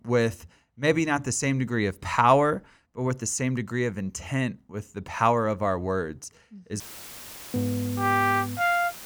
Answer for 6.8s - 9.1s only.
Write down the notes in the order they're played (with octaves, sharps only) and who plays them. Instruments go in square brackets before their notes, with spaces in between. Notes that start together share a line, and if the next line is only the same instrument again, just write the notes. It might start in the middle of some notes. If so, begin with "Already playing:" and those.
[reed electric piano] G#2 B3
[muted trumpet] G4
F5